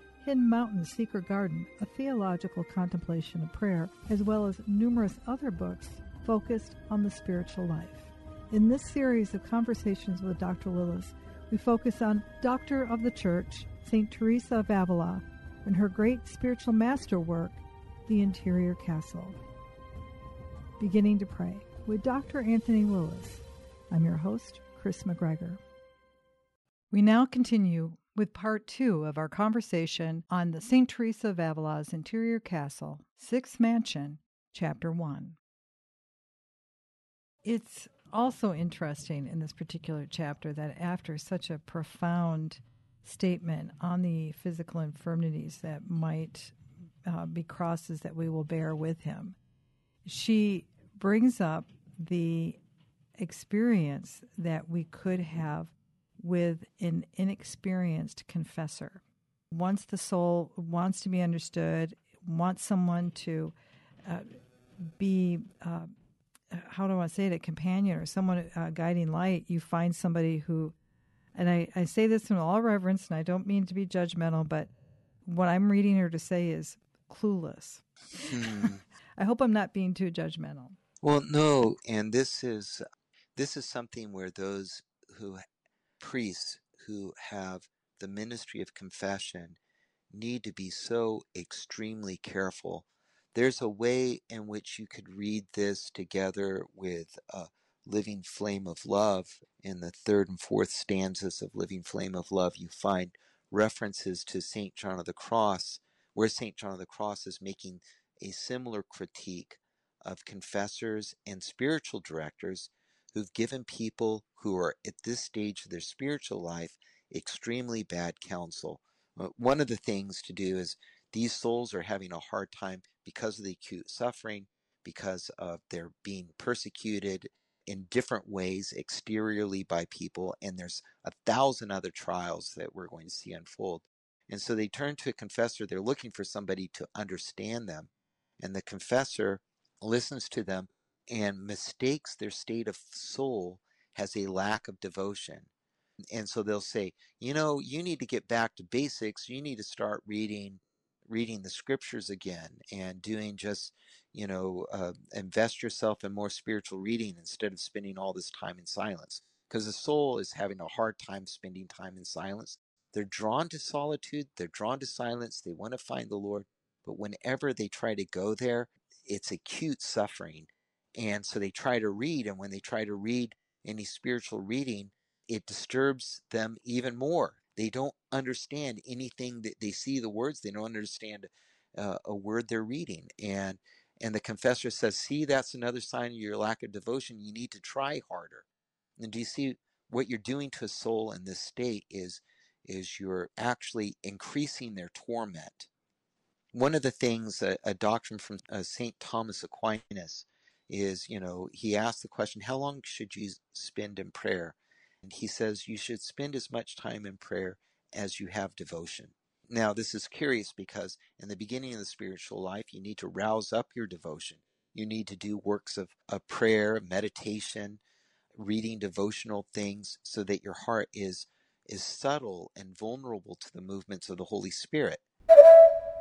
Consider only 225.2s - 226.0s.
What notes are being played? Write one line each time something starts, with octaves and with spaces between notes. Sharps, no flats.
E5
D5
E5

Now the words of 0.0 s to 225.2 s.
Hidden Mountain Secret Garden, a theological contemplation of prayer, as well as numerous other books focused on the spiritual life. In this series of conversations with Dr. Lilles, we focus on Doctor of the Church, St. Teresa of Avila, and her great spiritual masterwork, The Interior Castle. Beginning to Pray with Dr. Anthony Lilles. I'm your host, Chris McGregor. We now continue with part two of our conversation on the St. Teresa of Avila's interior castle, Sixth Mansion, Chapter 1. It's also interesting in this particular chapter that after such a profound statement on the physical infirmities that might uh, be crosses that we will bear with him, she brings up the experience that we could have with an inexperienced confessor. Once the soul wants to be understood, wants someone to uh, be, uh, how do I say it, a companion or someone, a guiding light, you find somebody who, and I, I say this in all reverence, and I don't mean to be judgmental, but what I'm reading her to say is clueless. Hmm. I hope I'm not being too judgmental. Well, no, and this is this is something where those who priests who have the ministry of confession need to be so extremely careful. There's a way in which you could read this together with a Living Flame of Love. In the third and fourth stanzas of Living Flame of Love, you find references to St. John of the Cross, where St. John of the Cross is making a similar critique of confessors and spiritual directors who've given people who are at this stage of their spiritual life extremely bad counsel. Uh, one of the things to do is these souls are having a hard time because of the acute suffering, because of their being persecuted in different ways exteriorly by people, and there's a thousand other trials that we're going to see unfold. And so they turn to a confessor, they're looking for somebody to understand them. And the confessor listens to them and mistakes their state of soul has a lack of devotion. And so they'll say, you know, you need to get back to basics. You need to start reading reading the scriptures again and doing just you know uh, invest yourself in more spiritual reading instead of spending all this time in silence. Because the soul is having a hard time spending time in silence. They're drawn to solitude. They're drawn to silence. They want to find the lord. But whenever they try to go there it's acute suffering and so they try to read, and when they try to read any spiritual reading, it disturbs them even more. They don't understand anything that they see the words, they don't understand uh, a word they're reading. And and the confessor says, See, that's another sign of your lack of devotion. You need to try harder. And do you see what you're doing to a soul in this state is is you're actually increasing their torment. One of the things, a, a doctrine from uh, St. Thomas Aquinas, is, you know, he asked the question, how long should you spend in prayer? And he says, you should spend as much time in prayer as you have devotion. Now, this is curious because in the beginning of the spiritual life, you need to rouse up your devotion. You need to do works of, of prayer, meditation, reading devotional things so that your heart is, is subtle and vulnerable to the movements of the Holy Spirit.